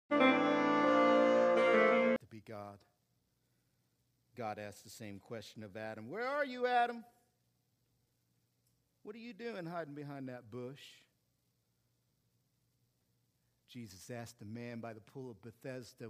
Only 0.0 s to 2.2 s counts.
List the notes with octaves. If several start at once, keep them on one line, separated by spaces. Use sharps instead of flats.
A2 E3 D4
C4
D4
A#2 F3
A#2 F3 A#3
A3
A#3